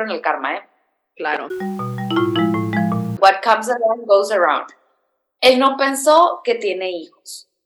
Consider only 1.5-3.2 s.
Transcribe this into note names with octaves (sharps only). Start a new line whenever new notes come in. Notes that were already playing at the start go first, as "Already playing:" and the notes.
Already playing: F#4
G3
B2
G3
E4
A2 F4
F3 G#3 E4
A2
F3 G#3
A#2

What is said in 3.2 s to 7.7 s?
What comes around goes around. Él no pensó que tiene hijos